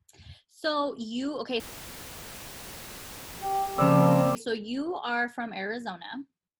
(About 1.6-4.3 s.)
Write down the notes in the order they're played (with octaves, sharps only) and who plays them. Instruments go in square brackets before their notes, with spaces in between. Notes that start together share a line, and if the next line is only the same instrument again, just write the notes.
[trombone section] G4
[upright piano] C#3 E6 [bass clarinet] F3 [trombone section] A#3 C4 [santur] D5